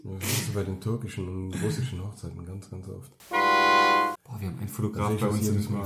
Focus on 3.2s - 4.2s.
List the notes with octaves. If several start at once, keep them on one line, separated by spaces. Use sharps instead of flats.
G#2 G3 F4 F#4 B4 C6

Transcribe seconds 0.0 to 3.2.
Ja, Das ist bei den türkischen und russischen Hochzeiten ganz, ganz oft.